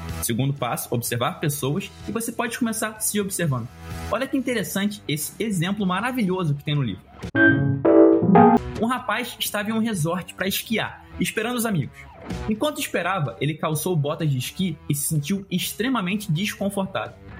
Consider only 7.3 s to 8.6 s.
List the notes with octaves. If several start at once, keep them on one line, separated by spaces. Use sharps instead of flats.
A2 C#4 E4 G6
F2 A2 C#3
E4 G4 A4 B4 D5
A2 F3 G3 G#3
A#3 B3 G#4 F5 G5 A5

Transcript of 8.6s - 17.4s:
Um rapaz estava em um resort para esquiar, esperando os amigos. Enquanto esperava, ele calçou botas de esqui e se sentiu extremamente desconfortável.